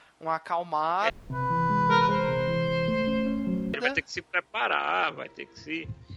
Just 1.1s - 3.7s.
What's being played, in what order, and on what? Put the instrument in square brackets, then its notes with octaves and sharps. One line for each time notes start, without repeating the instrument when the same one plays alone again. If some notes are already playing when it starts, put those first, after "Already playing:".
[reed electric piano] C3 [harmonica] B4
[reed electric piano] E3
G#3
[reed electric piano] G#3 [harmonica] A#4
[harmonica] B4
[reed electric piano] G#3 [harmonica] C5
[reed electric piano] C3
E3
C2
A3
C#4
C#4
F#3